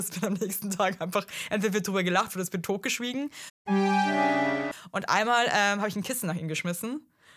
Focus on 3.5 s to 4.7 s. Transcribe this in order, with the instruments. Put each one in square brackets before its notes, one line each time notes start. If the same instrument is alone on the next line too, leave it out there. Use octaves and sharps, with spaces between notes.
[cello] G3 [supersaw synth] G4 G5 [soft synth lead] G#5
[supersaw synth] C#3 [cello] D4 E5